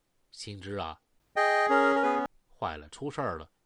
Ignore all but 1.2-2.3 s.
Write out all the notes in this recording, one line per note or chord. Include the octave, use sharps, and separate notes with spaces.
G#4 D#5 G5
C#4 A#4
A#4
B3 G#4 B4